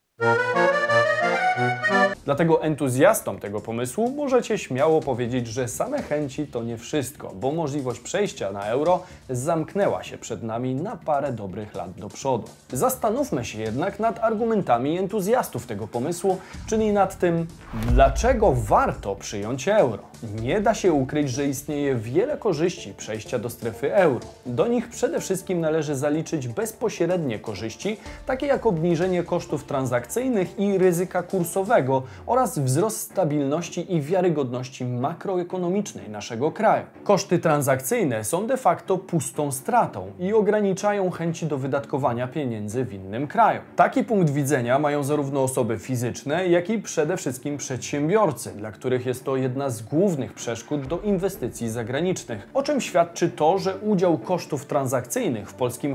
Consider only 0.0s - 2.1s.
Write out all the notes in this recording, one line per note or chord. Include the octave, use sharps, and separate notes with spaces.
A#2 A#4
B4
F3 A#3 C#5
D5
A#2 D5
D#5
F3 A#3 F5
G5
F#5
B2 F#5
D#5
G3 B3 D5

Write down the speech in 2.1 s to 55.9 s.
Dlatego entuzjastom tego pomysłu możecie śmiało powiedzieć, że same chęci to nie wszystko, bo możliwość przejścia na euro zamknęła się przed nami na parę dobrych lat do przodu. Zastanówmy się jednak nad argumentami entuzjastów tego pomysłu, czyli nad tym, dlaczego warto przyjąć euro. Nie da się ukryć, że istnieje wiele korzyści przejścia do strefy euro. Do nich przede wszystkim należy zaliczyć bezpośrednie korzyści, takie jak obniżenie kosztów transakcyjnych i ryzyka kursowego oraz wzrost stabilności i wiarygodności makroekonomicznej naszego kraju. Koszty transakcyjne są de facto pustą stratą i ograniczają chęci do wydatkowania pieniędzy w innym kraju. Taki punkt widzenia mają zarówno osoby fizyczne, jak i przede wszystkim przedsiębiorcy, dla których jest to jedna z głównych przeszkód do inwestycji zagranicznych, o czym świadczy to, że udział kosztów transakcyjnych w polskim